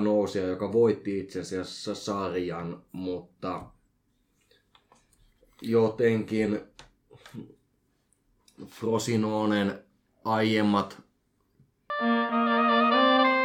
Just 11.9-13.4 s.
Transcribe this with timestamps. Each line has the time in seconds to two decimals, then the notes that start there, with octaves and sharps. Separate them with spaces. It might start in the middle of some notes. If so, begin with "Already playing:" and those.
Already playing: D5
12.01 A#3
12.32 A#3 D#5
12.47 D5
12.58 D#5
12.69 D5
12.80 D#5
12.91 C4 D5
13.19 D5
13.24 C5